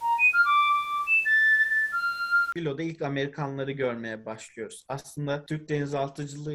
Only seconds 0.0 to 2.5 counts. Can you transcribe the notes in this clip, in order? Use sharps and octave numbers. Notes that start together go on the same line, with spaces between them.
A#5
D#7
F6
D6
D6
E7
A6
A6
F6